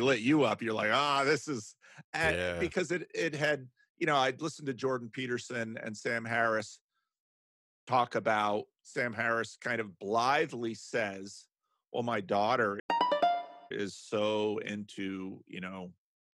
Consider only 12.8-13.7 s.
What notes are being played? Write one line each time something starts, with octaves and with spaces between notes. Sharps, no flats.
A#5
B5
D5
F5